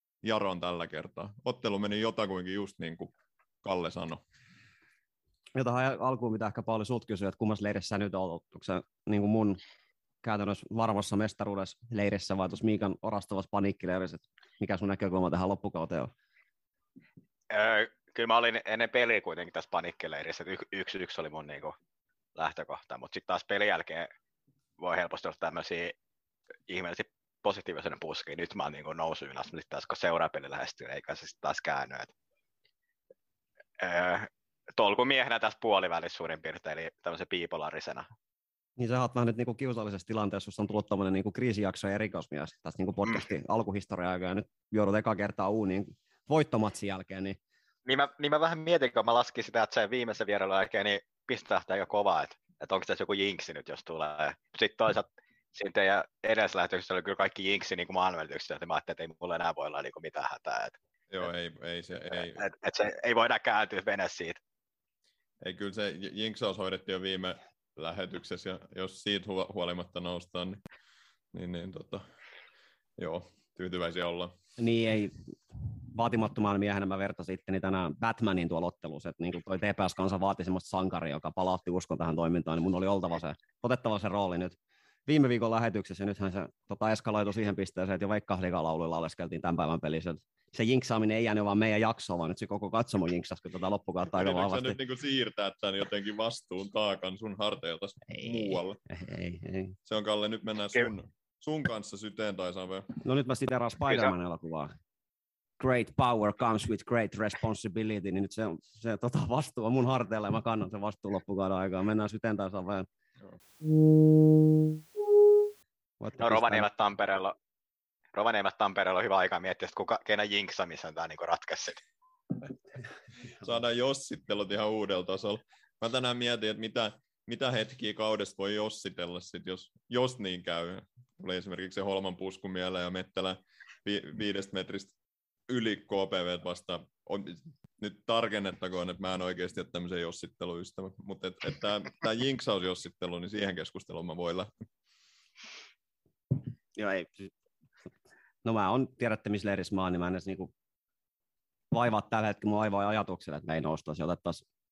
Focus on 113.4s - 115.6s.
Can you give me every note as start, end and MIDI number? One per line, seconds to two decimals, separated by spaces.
113.63 114.74 51
114.98 115.45 68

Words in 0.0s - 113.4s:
Jaron tällä kertaa. Ottelu meni jotakuinkin just niin kuin Kalle sanoi. Ja tähän alkuun, mitä ehkä Pauli sut kysyi, että kummassa leirissä sä nyt olet, onko se niin kuin mun käytännössä varmassa mestaruudessa leirissä vai tuossa Miikan orastavassa paniikkileirissä, mikä sun näkökulma tähän loppukauteen on? Öö, kyllä mä olin ennen peliä kuitenkin tässä panikkileirissä, että yksi yksi oli mun niinku lähtökohta, mutta sitten taas pelin jälkeen voi helposti olla tämmöisiä ihmeellisiä positiivisen puskia. Nyt mä oon niinku noussut ylös, mutta sitten taas kun seuraa peli lähestyy, eikä se sitten taas käänny. Et, öö, tolkumiehenä tässä puolivälissä suurin piirtein, eli tämmöisen biipolarisena. Niin sä oot vähän nyt niinku kiusallisessa tilanteessa, jossa on tullut tämmöinen niinku kriisijakso ja erikoismies tässä niinku podcastin mm. alkuhistoriaa ja nyt joudut eka kertaa uuniin voittomatsin jälkeen, niin Niin mä, niin mä vähän mietin, kun mä laskin sitä, että se viimeisen vierailun jälkeen, niin pistää aika kovaa, että, että onko tässä joku jinksi nyt, jos tulee. Sitten toisaalta siinä teidän edellislähetyksessä oli kyllä kaikki jinksi niin kuin maanvälityksessä, että mä ajattelin, että ei mulla enää voi olla niin kuin mitään hätää. Että, Joo, ei, ei se, ei, et, et se ei voida kääntyä vene siitä. ei kyllä se jinksaus hoidettiin jo viime lähetyksessä, ja jos siitä hu- huolimatta noustaan, niin, niin, niin tota, joo, tyytyväisiä ollaan. niin ei vaatimattoman miehenä mä vertasin itteni tänään Batmanin tuolla ottelussa, että niin kuin toi TPS-kansa vaati semmoista sankaria, joka palautti uskon tähän toimintaan, niin mun oli oltava se, otettava se rooli nyt viime viikon lähetyksessä, ja nythän se tota, eskaloitu siihen pisteeseen, että jo Veikkausliigalauluilla oleskeltiin tämän päivän pelissä. Se jinksaaminen ei jäänyt vaan meidän jaksoon, vaan nyt se koko katsomo jinksasi kyllä tätä loppukautta aika vahvasti. nyt niin siirtää tämän jotenkin vastuun taakan sun harteilta Ei. muualle? Ei, ei. Se on Kalle, nyt mennään sun, sun kanssa syteen tai saveen. No nyt mä siteraan Spider-Man elokuvaa. Great power comes with great responsibility, niin nyt se, se tota, vastuu on mun harteilla ja mä kannan sen vastuun loppukauden aikaa. Mennään syteen tai saveen.